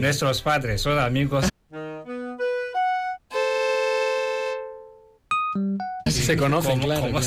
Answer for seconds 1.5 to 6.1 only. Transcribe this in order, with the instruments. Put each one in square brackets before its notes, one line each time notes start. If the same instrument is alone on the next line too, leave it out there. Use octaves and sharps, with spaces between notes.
[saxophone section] D#3
B3
B4
F#5
[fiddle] A4 C5
[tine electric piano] D#6
G3
F#5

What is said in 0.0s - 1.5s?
nuestros padres son amigos.